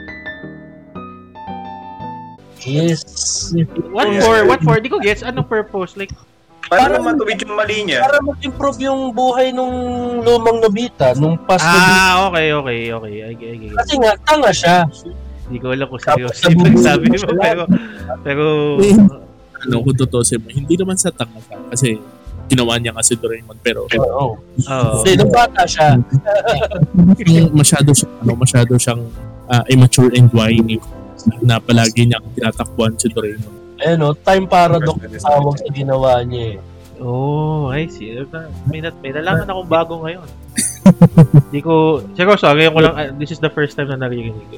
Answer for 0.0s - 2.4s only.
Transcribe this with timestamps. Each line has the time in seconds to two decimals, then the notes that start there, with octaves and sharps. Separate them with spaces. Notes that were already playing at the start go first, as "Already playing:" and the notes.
Already playing: D#2 D#3 G3 A6
0.08 B6
0.26 A6
0.43 D#2 D#3 G3
0.95 F#2 F#3 B3 D#6
1.35 A5
1.47 F#2 F#3 B3 G5
1.65 A5
1.82 A5
2.00 A2 E3 B3 A5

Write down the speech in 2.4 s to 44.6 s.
Yes. What Yeah. for? What for? Di ko gets. Anong purpose? Like, Para Parang- matuwid yung mali niya. Para mag-improve yung buhay nung lumang Nobita, nung past Nobita. ah, okay, okay, okay. I, I, I, Kasi nga, tanga siya. Hindi ko alam kung seryoso yung nabubuhay sabi mo, pero, pero, Ano kung totoo siya, hindi naman sa tanga siya kasi ginawa niya kasi Doraemon pero Oo. oh, Kasi nung bata siya, masyado siya ano masyado siyang ah, immature and whiny na palagi niya tinatakbuhan si Doraemon. ayun o, time paradox ang tawag sa ginawa niya eh. oh, I see. May, na, may nalaman akong bago ngayon. Hindi ko, seryoso, ngayon ko lang, ah, this is the first time na narinig ko.